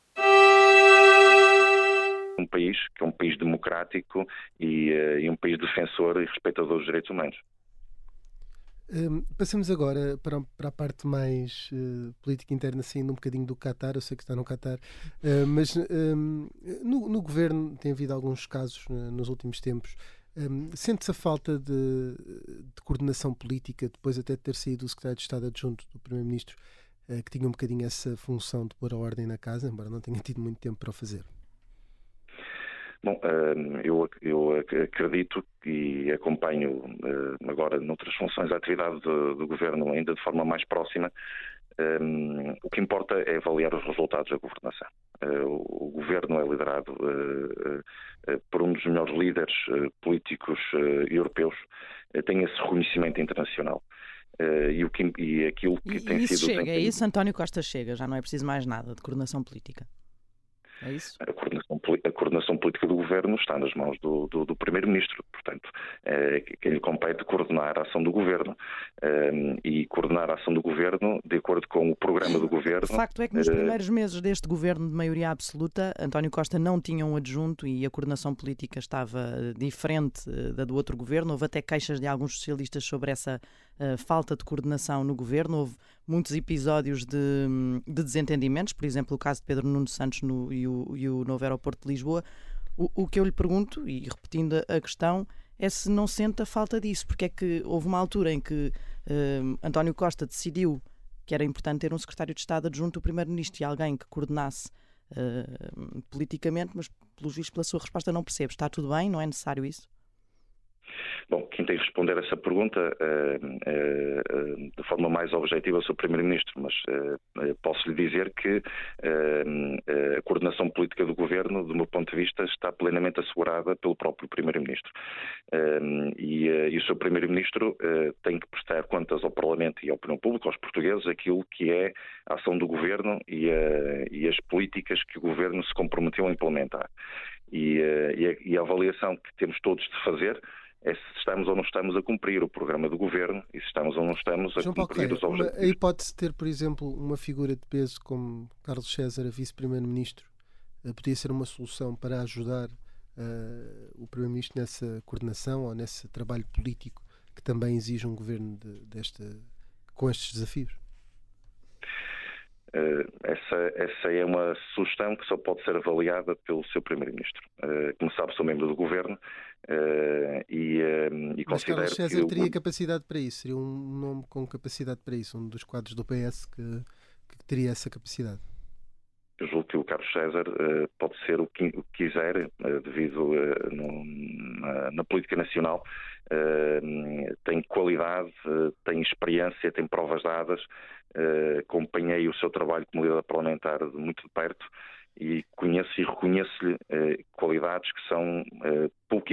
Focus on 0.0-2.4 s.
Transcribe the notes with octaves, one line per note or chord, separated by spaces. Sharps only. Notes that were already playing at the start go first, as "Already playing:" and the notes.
G4 E5 E6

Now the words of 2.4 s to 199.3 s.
um país, que é um país democrático e, e um país defensor e respeitador dos direitos humanos. Um, passamos agora para, para a parte mais uh, política interna, saindo um bocadinho do Qatar. Eu sei que está no Qatar, uh, mas um, no, no, governo tem havido alguns casos uh, nos últimos tempos. Um, Sente-se a falta de, de, coordenação política, depois até de ter saído o secretário de Estado adjunto do Primeiro-Ministro, que tinha um bocadinho essa função de pôr a ordem na casa, embora não tenha tido muito tempo para o fazer? Bom, eu, eu acredito e acompanho agora noutras funções a atividade do, do governo ainda de forma mais próxima. o que importa é avaliar os resultados da governação. Uh, o governo é liderado uh, por um dos melhores líderes políticos europeus, tem esse reconhecimento internacional. e, o que, e aquilo que e, tem isso sido. Chega, é isso, António Costa chega, já não é preciso mais nada de coordenação política. É isso? A coordenação, a coordenação política do governo está nas mãos do, do, do Primeiro-Ministro. Portanto, é, quem lhe compete coordenar a ação do governo é, e coordenar a ação do governo de acordo com o programa do governo. O facto é que nos é, primeiros meses deste governo de maioria absoluta, António Costa não tinha um adjunto e a coordenação política estava diferente eh, da do outro governo. Houve até queixas de alguns socialistas sobre essa falta de coordenação no governo. Houve muitos episódios de, de desentendimentos, por exemplo, o caso de Pedro Nuno Santos no, e, o, e o novo aeroporto de Lisboa. O, o, que eu lhe pergunto, e repetindo a questão, é se não sente a falta disso, porque é que houve uma altura em que uh, António Costa decidiu que era importante ter um secretário de Estado adjunto ao Primeiro-Ministro e alguém que coordenasse uh, politicamente, mas, pelos vistos, pela sua resposta, não percebe. Está tudo bem? Não é necessário isso? Bom, quem tem que responder essa pergunta uh, uh, de forma mais objetiva sou o Primeiro-Ministro, mas posso lhe dizer que a coordenação política do Governo, do meu ponto de vista, está plenamente assegurada pelo próprio Primeiro-Ministro. E, o seu Primeiro-Ministro tem que prestar contas ao Parlamento e à opinião pública, aos portugueses, aquilo que é a ação do Governo e as políticas que o Governo se comprometeu a implementar. E, e, a, e a avaliação que temos todos de fazer é se estamos ou não estamos a cumprir o programa do governo e se estamos ou não estamos a João cumprir Paulo, os objetivos. a hipótese de ter, por exemplo, uma figura de peso como Carlos César, vice-primeiro-ministro, eh, podia ser uma solução para ajudar uh, o primeiro-ministro nessa coordenação ou nesse trabalho político que também exige um governo de, desta, com estes desafios? Uh, essa, essa é uma sugestão que só pode ser avaliada pelo seu Primeiro-Ministro. Como sabe, sou membro do Governo uh, e, e Mas Carlos César que teria capacidade para isso? Seria um nome com capacidade para isso? Um dos quadros do PS que, que teria essa capacidade? Eu julgo que o Carlos César pode ser o que quiser, devido no, na, na, política nacional, tem qualidade, tem experiência, tem provas dadas, acompanhei o seu trabalho como líder parlamentar de muito de perto e conheço e reconheço-lhe qualidades que são pouco